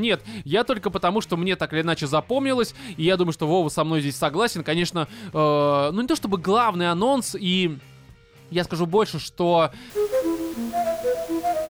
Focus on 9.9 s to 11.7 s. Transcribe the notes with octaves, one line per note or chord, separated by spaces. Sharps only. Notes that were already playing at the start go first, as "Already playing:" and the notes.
G#4
C5
E4
E4
A#3
F5
E5
B4
E5
E4
F5
D#5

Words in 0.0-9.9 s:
Нет. Я только потому, что мне так или иначе запомнилось. И я думаю, что Вова со мной здесь согласен. Конечно, э, ну не то чтобы главный анонс и. Я скажу больше, что